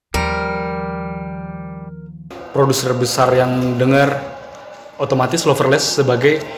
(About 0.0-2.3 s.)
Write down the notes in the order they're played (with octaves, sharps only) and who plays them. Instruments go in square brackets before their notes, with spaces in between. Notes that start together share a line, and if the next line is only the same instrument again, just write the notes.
[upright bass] D#2 [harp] F3 [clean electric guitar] G3 [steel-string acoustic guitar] A#4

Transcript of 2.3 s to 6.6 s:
produser besar yang dengar otomatis Loverless sebagai